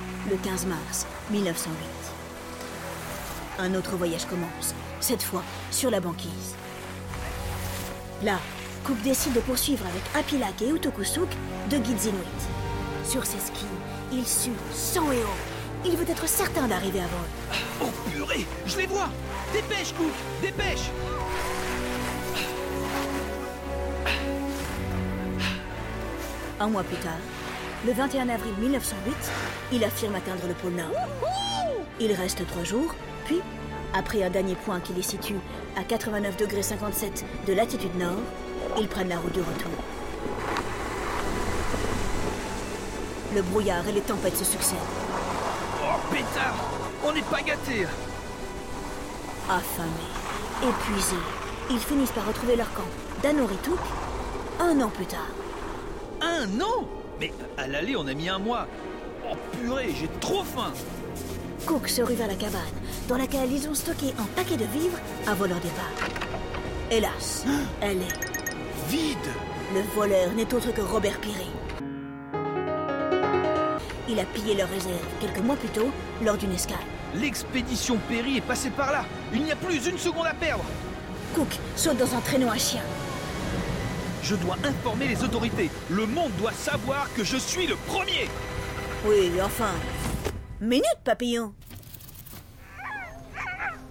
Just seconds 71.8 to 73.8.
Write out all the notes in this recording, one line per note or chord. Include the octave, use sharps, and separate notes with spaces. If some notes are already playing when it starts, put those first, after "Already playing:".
Already playing: D#2 C#3
F#2 D#3 G#4
G#4
F#4
D#4
D#4
C#4
D#4
F#4
F#2 C#3 G#4
F#4
D#4
D#4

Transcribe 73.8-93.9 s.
Il a pillé leur réserve quelques mois plus tôt lors d'une escale. L'expédition Perry est passée par là Il n'y a plus une seconde à perdre Cook saute dans un traîneau à chien. Je dois informer les autorités. Le monde doit savoir que je suis le premier Oui, enfin. Minute, papillon